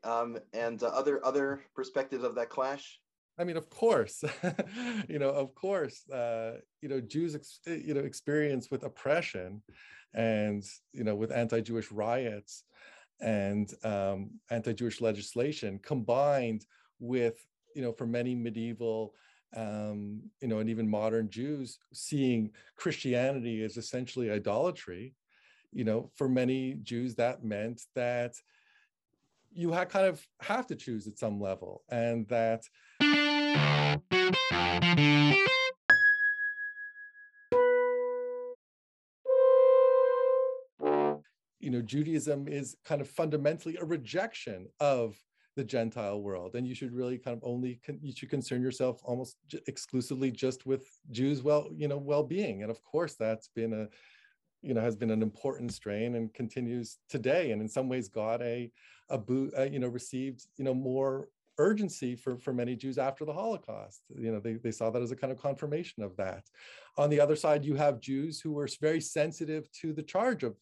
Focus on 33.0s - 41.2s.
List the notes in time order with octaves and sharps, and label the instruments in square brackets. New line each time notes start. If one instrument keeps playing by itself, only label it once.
[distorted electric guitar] D4
D4
D2
F#3
C5
F2
F3
D3
G4
C5
[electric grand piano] G#6
[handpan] B4
[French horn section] B4 C5
D2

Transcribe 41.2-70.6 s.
you know, Judaism is kind of fundamentally a rejection of the Gentile world, and you should really kind of only con- you should concern yourself almost j- exclusively just with Jews' well, you know, well-being, and of course that's been a you know has been an important strain and continues today. And in some ways got a a boot uh, you know received you know more urgency for for many jews after the holocaust. You know they, they saw that as a kind of confirmation of that. On the other side you have jews who were very sensitive to the charge of